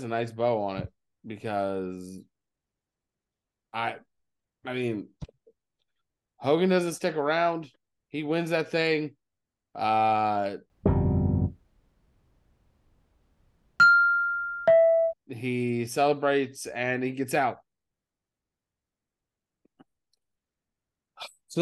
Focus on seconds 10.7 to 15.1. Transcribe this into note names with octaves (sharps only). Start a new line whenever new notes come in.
G1 F2 B2 G3
F6
E5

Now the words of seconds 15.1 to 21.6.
he celebrates and he gets out. So